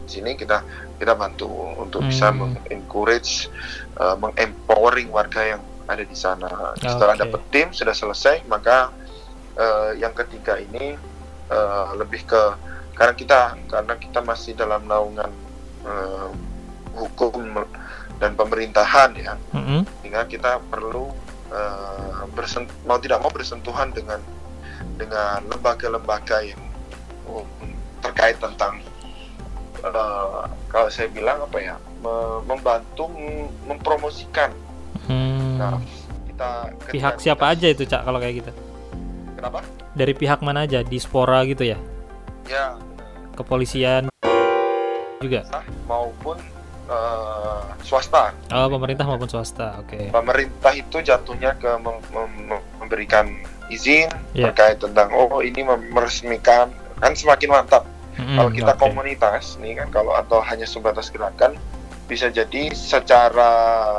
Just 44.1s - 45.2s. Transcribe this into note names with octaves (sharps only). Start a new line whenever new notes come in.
F4 G4 A#4 B4 C#5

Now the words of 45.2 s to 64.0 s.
juga? maupun eh, swasta Oh pemerintah maupun swasta, oke. pemerintah itu jatuhnya ke mem- mem- memberikan izin Ya. terkait tentang oh ini meresmikan kan semakin mantap Mm-mm, kalau kita oke. komunitas nih kan kalau atau hanya sebatas gerakan bisa jadi secara